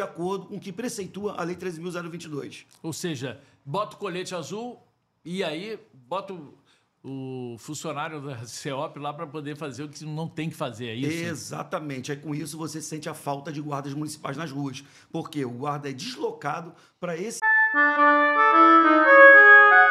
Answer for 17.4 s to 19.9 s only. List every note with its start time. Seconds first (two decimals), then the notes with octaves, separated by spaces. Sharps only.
17.42 A5
17.75 D4
17.97 D5
18.37 A4
18.53 E4
18.84 D#4
19.06 C#5
19.35 G#4
19.71 F#5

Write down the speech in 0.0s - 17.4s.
acordo com o que preceitua a Lei 13.022. Ou seja, bota o colete azul e aí bota o o funcionário da CEOP lá para poder fazer o que não tem que fazer, é isso? Exatamente. É com isso você sente a falta de guardas municipais nas ruas. Porque o guarda é deslocado para esse